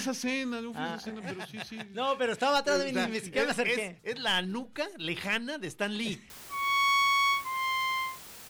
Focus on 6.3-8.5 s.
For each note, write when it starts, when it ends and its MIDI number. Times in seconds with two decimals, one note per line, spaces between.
6.51 7.40 85
7.47 8.15 84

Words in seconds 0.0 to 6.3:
esa cena, no fui a Ah. esa cena, pero sí, sí. No, pero estaba atrás de mí, ni siquiera me acerqué. es- es la nuca lejana de Stan Lee.